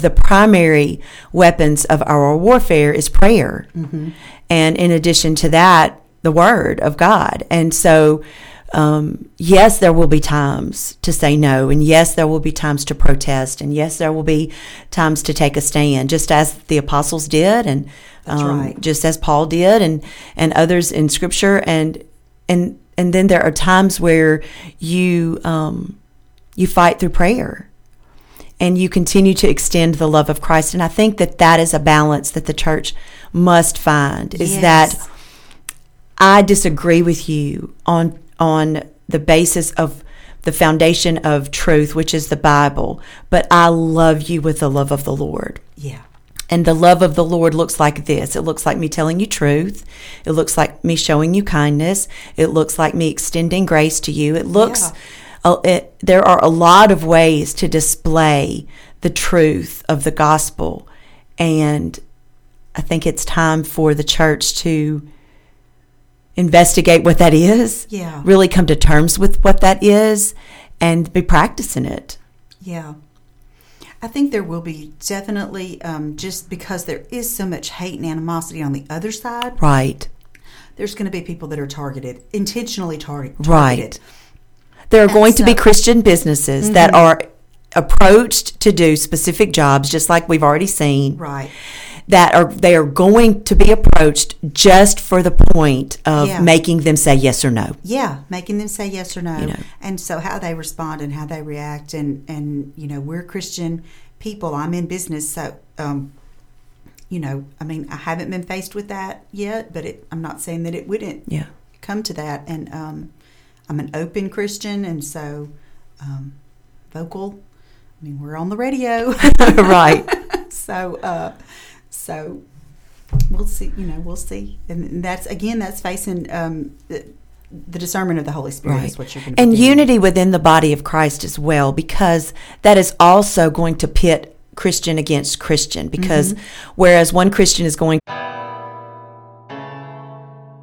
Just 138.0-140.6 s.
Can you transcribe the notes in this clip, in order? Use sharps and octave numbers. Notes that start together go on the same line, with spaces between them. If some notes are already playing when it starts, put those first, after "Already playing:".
A#2 G3 B3 E4
C#3 E3 A3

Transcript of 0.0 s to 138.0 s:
the primary weapons of our warfare is prayer. And in addition to that, the word of God. And so, um, yes, there will be times to say no. And yes, there will be times to protest. And yes, there will be times to take a stand, just as the apostles did. And um, right. just as Paul did and, and others in scripture. And, and, and then there are times where you, um, you fight through prayer and you continue to extend the love of Christ. And I think that that is a balance that the church must find is Yes. that I disagree with you on on the basis of the foundation of truth, which is the Bible, but I love you with the love of the Lord. Yeah. And the love of the Lord looks like this. It looks like me telling you truth. It looks like me showing you kindness. It looks like me extending grace to you. It looks, uh, it, there are a lot of ways to display the truth of the gospel. And I think it's time for the church to investigate what that is, Yeah. really come to terms with what that is, and be practicing it. Yeah. I think there will be definitely, um, just because there is so much hate and animosity on the other side, Right. there's going to be people that are targeted, intentionally target, Right. There are And going to be so- Mm-hmm. Christian businesses that are approached to do specific jobs, just like we've already seen. Right. That are they are going to be approached just for the point of Yeah. making them say yes or no. Yeah, making them say yes or no, You know. and so how they respond and how they react, and and you know we're Christian people. I'm in business, so um, you know, I mean, I haven't been faced with that yet, but it, I'm not saying that it wouldn't Yeah. come to that. And um, I'm an open Christian, and so um, vocal. I mean, we're on the radio, right. so uh, so we'll see. You know, we'll see, and that's again, that's facing um, the, the discernment of the Holy Spirit Right. is what you're going to And unity within the body of Christ as well, because that is also going to pit Christian against Christian. Because Mm-hmm. whereas one Christian is going